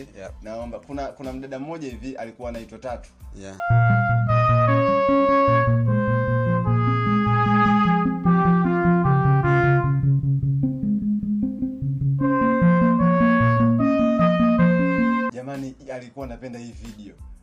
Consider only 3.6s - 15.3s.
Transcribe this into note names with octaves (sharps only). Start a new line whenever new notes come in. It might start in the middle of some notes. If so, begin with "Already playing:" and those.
Already playing: F5
A#2
G3
A#2
A#2 D#5
A#2
C#4 C#5
G3
C#4
C#4
A#2
A#2
G#3 C5
A#2
A#2
F3
A#2 G#4
C4
G#3
A#2
G#3
G#3
F3
C4
F3 G4
F3
C4 F4
F3
C#3 G4
C#3
C#3 F4
C#3
C#3
C#3
C#3
C#3
C4
G#3
G#3
G#3
C4
C4
C#3
C#3
C#4 C5
A#3
F3
A#3
F3 C#5
A#3
A#2
A#3
C#4 D#5
A#3
F3 D#5
A#3
F3 C5
C#4
A#3